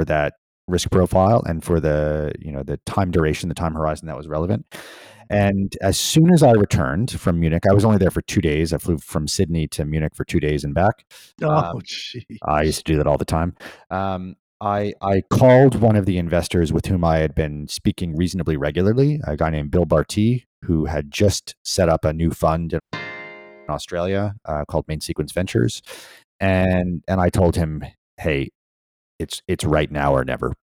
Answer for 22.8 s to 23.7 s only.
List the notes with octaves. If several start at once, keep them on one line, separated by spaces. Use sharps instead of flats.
G#3 F4 C5 D5 A#5